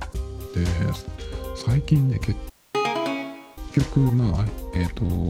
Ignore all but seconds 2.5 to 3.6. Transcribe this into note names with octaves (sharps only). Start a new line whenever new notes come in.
G#4
A#3
E4
C#4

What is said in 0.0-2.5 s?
で最近ね結